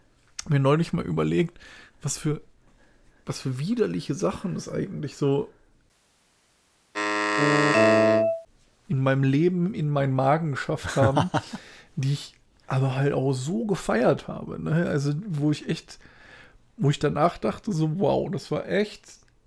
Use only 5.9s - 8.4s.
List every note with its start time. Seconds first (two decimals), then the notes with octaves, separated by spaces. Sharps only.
6.96 G#2
7.38 D3
7.74 A2 E5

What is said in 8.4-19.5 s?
in meinem Leben, in meinen Magen geschafft haben, die ich aber halt auch so gefeiert habe. Ne? Also, wo ich echt, wo ich danach dachte, so, wow, das war echt